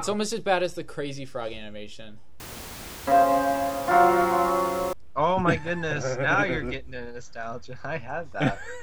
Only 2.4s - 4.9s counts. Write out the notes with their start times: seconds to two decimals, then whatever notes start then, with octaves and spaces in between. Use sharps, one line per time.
3.07 C#3 C5
3.88 F#3 F4